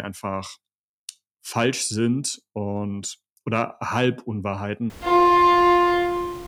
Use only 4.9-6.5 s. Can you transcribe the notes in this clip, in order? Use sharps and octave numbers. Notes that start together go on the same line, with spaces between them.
F4